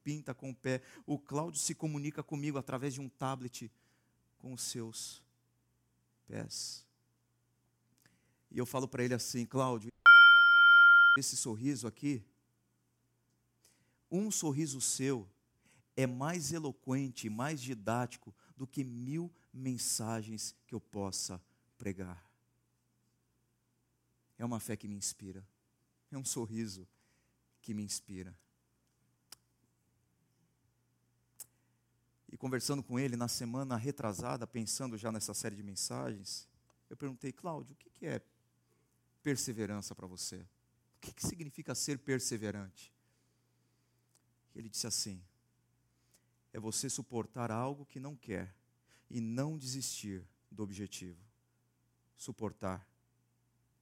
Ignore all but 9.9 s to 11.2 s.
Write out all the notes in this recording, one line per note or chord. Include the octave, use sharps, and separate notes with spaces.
F6